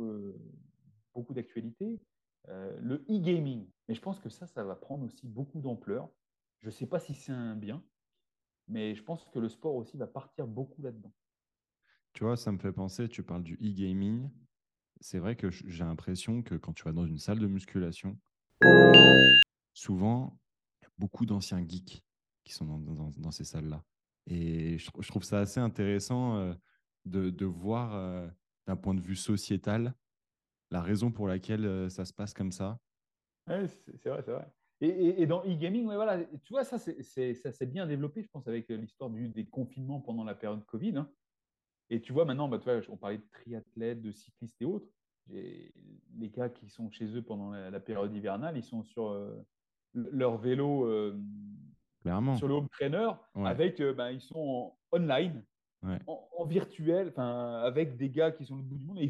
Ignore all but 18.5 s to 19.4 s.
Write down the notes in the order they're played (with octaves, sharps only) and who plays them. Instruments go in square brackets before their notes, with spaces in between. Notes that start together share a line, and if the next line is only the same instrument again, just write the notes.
[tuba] C2 [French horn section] F3 G#4 [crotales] G#6
[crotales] F7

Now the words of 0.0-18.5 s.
euh, beaucoup d'actualité, euh, le e-gaming. Mais je pense que ça, ça va prendre aussi beaucoup d'ampleur. Je ne sais pas si c'est un bien, mais je pense que le sport aussi va partir beaucoup là-dedans. Tu vois, ça me fait penser, tu parles du e-gaming. C'est vrai que j'ai l'impression que quand tu vas dans une salle de musculation,